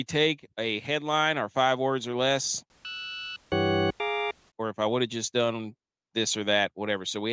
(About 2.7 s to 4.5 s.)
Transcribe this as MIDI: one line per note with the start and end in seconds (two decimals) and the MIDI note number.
2.85 3.36 88
2.85 3.36 90
3.52 3.90 43
3.52 3.90 52
3.52 3.90 67
3.52 3.90 73
3.52 3.90 78
3.52 3.90 90
4.00 4.31 68
4.00 4.31 77
4.00 4.31 82
4.00 4.31 86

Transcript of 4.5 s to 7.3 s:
or if I would have just done this or that, whatever. So we